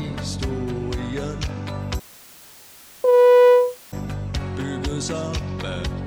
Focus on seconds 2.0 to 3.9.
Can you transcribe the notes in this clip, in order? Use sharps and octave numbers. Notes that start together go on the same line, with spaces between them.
B4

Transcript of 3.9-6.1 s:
Bygges op af